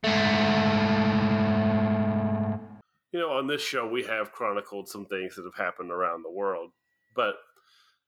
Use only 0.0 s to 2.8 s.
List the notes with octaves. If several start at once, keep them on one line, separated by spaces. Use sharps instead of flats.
G#2 A3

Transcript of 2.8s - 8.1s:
you know, on this show we have chronicled some things that have happened around the world, but